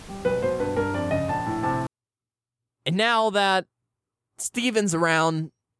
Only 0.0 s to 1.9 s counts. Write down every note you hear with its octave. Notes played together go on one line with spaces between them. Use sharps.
G3
B1 B4
B2 C5
G2 B4
G2 A#4
F2 D5
C#3 D#5
A#1 A5
A2
C3 A5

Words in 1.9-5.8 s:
And now that Steven's around,